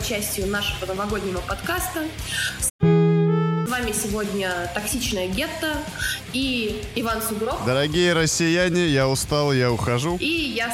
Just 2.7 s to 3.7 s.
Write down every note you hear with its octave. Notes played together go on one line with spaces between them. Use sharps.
E3 G#4
A4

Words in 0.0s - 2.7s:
частью нашего новогоднего подкаста. С